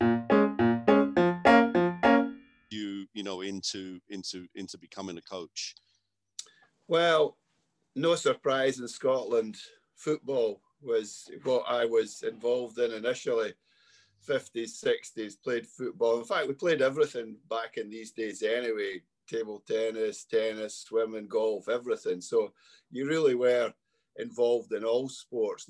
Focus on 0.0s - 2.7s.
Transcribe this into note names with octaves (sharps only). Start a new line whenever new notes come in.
A#2
G#3 C#4
A#2
G#3 C#4
F3
A#3 C#4
F3
A#3 C#4